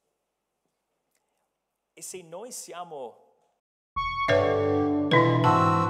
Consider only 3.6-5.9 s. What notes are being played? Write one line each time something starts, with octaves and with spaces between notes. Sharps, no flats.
E1 C#6
G2 D3 G4 B4 C#5 E5
B2 E3 G#3 D4 E4 F4 B4
G#2 C4 F#4 A5 E6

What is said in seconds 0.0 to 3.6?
E se noi siamo